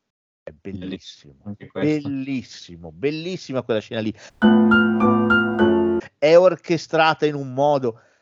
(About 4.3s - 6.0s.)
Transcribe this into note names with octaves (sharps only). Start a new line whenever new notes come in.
A1 A2 F3 B3 F#6
F6
A1 A2 F3 B3 D6
F6
F#2 F3 A3 C#4 F#6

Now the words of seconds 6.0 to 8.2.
È orchestrata in un modo.